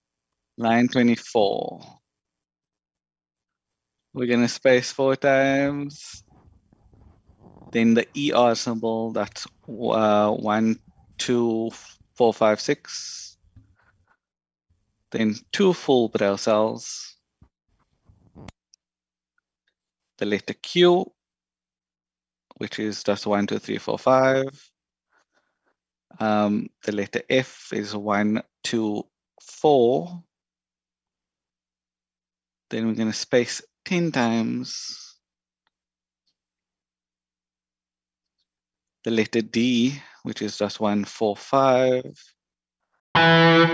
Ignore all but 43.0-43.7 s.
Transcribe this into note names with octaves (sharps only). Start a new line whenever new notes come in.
E3